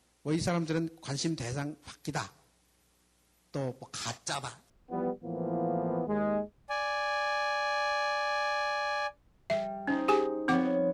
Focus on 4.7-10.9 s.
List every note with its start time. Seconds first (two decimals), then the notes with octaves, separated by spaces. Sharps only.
4.90 E3 F3 G3 B3
5.23 A2 E3 F3 A#3 B3
6.07 D#2 G#3
6.70 D5 G#5
9.50 G3 E5
9.87 C#4 D#4 C5
10.08 G4 G#4 G#5
10.48 F3 B3 C4 C#5 F#5 D6